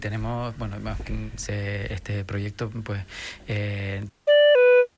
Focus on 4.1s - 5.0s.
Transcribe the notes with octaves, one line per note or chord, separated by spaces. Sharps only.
D5
B4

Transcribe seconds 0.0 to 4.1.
tenemos, bueno, se, este proyecto pues eh,